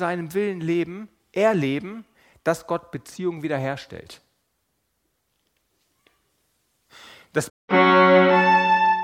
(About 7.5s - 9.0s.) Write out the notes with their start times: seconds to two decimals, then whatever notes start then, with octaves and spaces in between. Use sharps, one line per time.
7.71 F#3 C#4
8.32 A5